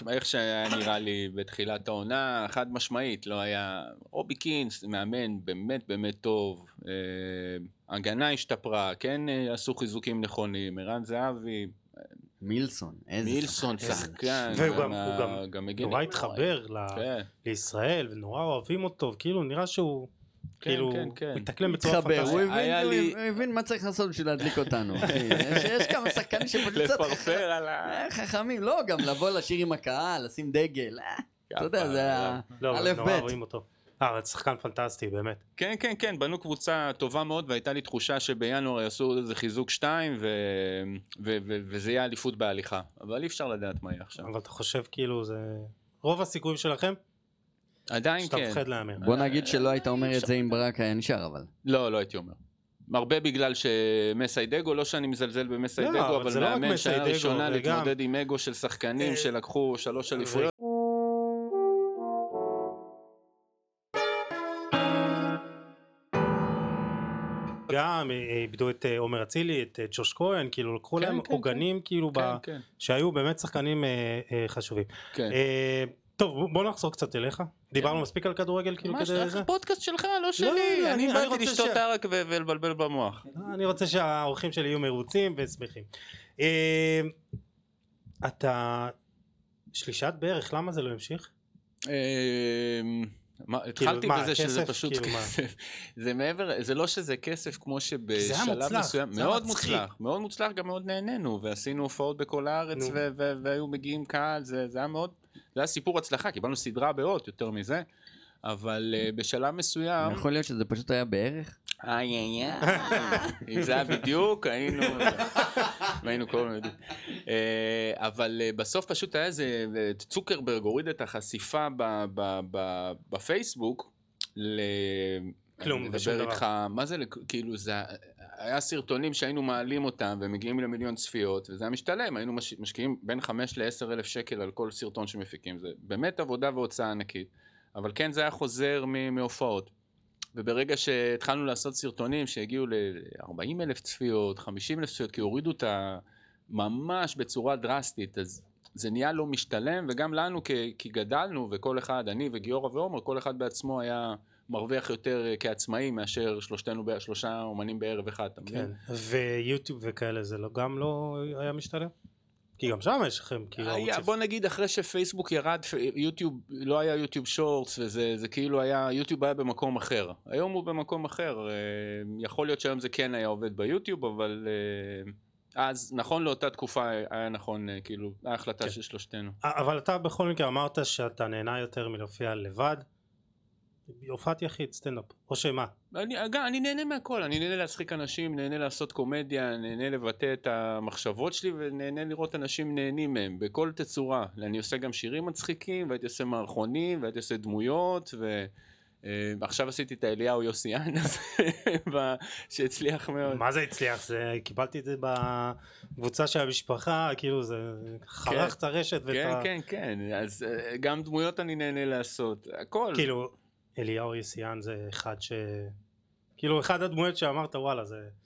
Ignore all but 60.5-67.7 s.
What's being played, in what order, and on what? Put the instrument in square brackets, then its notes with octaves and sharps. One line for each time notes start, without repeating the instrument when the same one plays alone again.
[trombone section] A#3
G4
A#3 F4
A1 F#3 E4 F#4 A4
[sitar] G#4 A#4 D5
E4
[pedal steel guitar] E3 C#4 D#4 [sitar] C4
[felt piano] D#1 E2 A2 G3 B4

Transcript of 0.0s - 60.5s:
חשבתי, איך שהיה נראה לי בתחילת העונה, חד משמעית, לא היה... רובי קינס, מאמן באמת באמת טוב, אה, הגנה השתפרה, כן אה, עשו חיזוקים נכונים, ערן זהבי, מילסון, איזה מילסון שחקן. והוא גם- הוא גם גם מגן נורא התחבר ל- כן, לישראל ונורא אוהבים אותו, כאילו נראה שהוא כן, כאילו כן, כן. מתאקלם בצורה פנטסטית. הוא לי- הוא הבין מה צריך לעשות בשביל להדליק אותנו. יש- כמה שחקנים שפשוט קצת לפרפר על ה... אה, חכמים, לא, גם לבוא לשיר עם הקהל, לשים דגל, אה, אתה יודע, זה ה... לא, נורא. רואים אותו. אה, אבל שחקן פנטסטי באמת. כן, כן, כן, בנו קבוצה טובה מאוד, והייתה לי תחושה שבינואר יעשו איזה חיזוק שתיים, ו... ו... ו... וזה יהיה אליפות בהליכה. אבל אי אפשר לדעת מה יהיה עכשיו. אבל אתה חושב כאילו זה... רוב הסיכויים שלכם עדיין שאתה כן. מפחד להמר. בוא נגיד שלא היית אומר את זה אם ברק היה נשאר, אבל. לא, לא הייתי אומר. הרבה בגלל שמסיידגו, לא שאני מזלזל לא, במסיידגו, אבל אבל לא מאמן שהיה מסיידגו, ראשונה להתמודד עם אגו של שחקנים אה, שלקחו שלוש אליפויות.